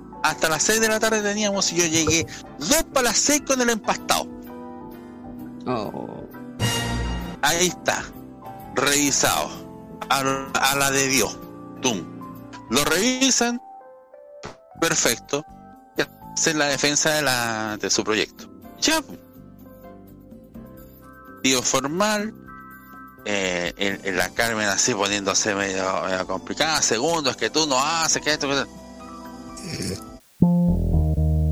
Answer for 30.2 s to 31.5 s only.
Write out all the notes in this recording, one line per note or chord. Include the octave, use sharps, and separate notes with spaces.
F3
E1
D#2
D#2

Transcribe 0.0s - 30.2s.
Hasta las 6 de la tarde teníamos y yo llegué dos para las 6 con el empastado. Ahí está. Revisado. A, a la de Dios. Tum. Lo revisan. Perfecto. Y hacen la defensa de, la, de su proyecto. Ya. Tío formal. Eh, el- la Carmen así poniéndose medio, medio complicada. Segundo, es que tú no haces, que esto, que esto.